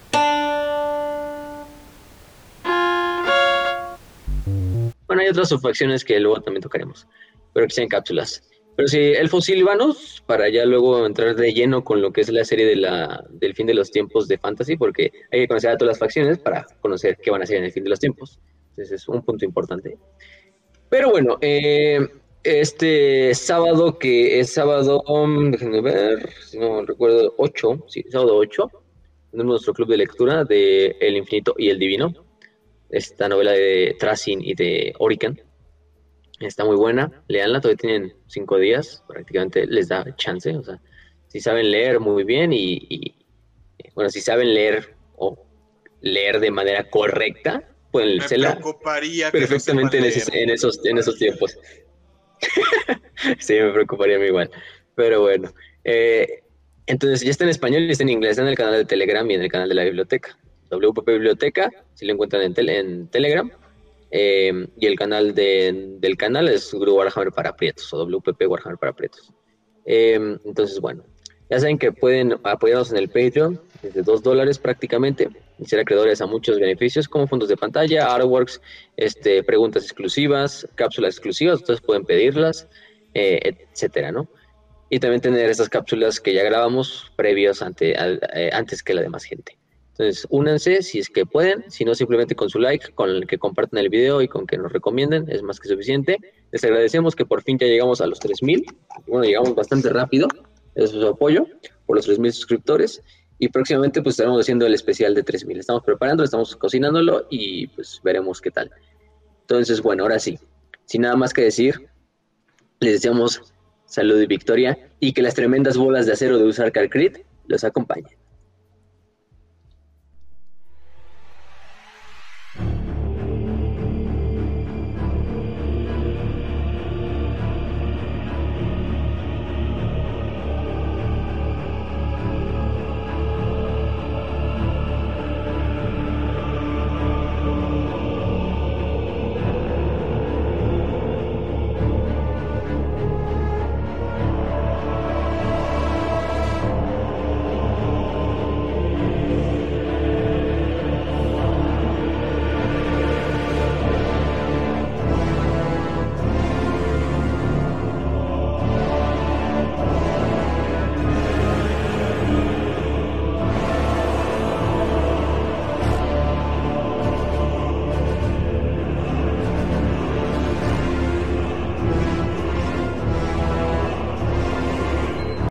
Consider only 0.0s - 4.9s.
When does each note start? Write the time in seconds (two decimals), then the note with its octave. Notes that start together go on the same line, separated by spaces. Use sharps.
0.13 D4 D5 A5
2.65 F4 G#5
3.22 C#5 F5
4.27 G1
4.46 G2
4.60 F#2
4.74 A#2